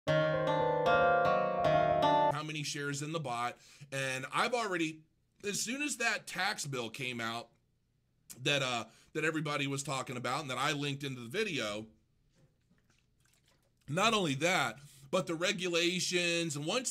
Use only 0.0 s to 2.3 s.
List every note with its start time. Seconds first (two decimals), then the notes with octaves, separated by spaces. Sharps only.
0.07 D#3 C#5
0.33 C5
0.47 D4
0.60 B4
0.85 A#3 C5
0.93 C#5
1.01 C5
1.25 F#3 D#5
1.58 F5
1.64 D#3 E5
1.73 F5
1.81 E5
1.90 D#5
2.02 D4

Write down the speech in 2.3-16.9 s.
how many shares in the bot. And I've already, as soon as that tax bill came out that uh that everybody was talking about and that I linked into the video, not only that, but the regulations and once